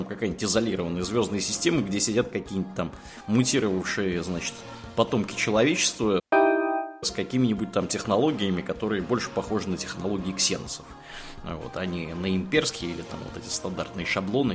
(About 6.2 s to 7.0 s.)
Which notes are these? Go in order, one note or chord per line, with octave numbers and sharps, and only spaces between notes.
D#4 E4 G4 G5 D#6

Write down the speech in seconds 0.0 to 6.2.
какая-нибудь изолированная звездная система, где сидят какие-нибудь там мутировавшие, значит, потомки человечества